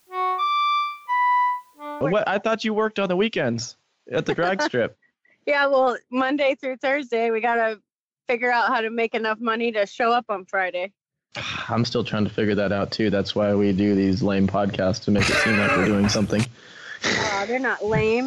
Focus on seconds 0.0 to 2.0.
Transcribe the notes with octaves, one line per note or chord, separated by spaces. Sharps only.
F#4
D6
B5
D4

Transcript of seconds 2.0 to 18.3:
What? I thought you worked on the weekends at the drag strip. yeah, well, Monday through Thursday, we gotta figure out how to make enough money to show up on Friday. I'm still trying to figure that out too. That's why we do these lame podcasts to make it seem like we're doing something. Oh, they're not lame.